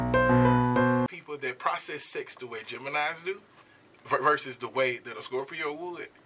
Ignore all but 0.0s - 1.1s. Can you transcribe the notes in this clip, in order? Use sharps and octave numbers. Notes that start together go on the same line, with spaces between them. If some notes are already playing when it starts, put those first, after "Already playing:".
Already playing: B1
C5
B2
B4
B2 C5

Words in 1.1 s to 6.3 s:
people that process sex the way Gemini's do ver- versus the way that a Scorpio would